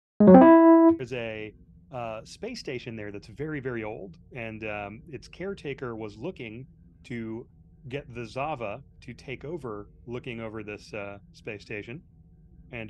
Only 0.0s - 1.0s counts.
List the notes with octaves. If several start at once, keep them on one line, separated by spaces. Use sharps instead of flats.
G#3
F#3
C4
E4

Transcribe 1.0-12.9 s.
is a uh, space station there that's very very old, and um, its caretaker was looking to get the Xava to take over, looking over this uh, space station and